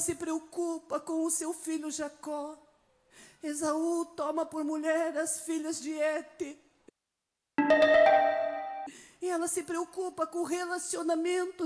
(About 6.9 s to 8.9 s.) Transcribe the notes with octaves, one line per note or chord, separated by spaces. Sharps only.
D4
D#5
D#5
E5
G5